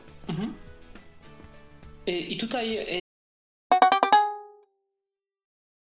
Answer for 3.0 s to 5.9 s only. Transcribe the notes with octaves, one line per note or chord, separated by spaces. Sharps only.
F#4
F#4
G4
G4
G#4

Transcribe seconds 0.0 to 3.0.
Mhm. I tutaj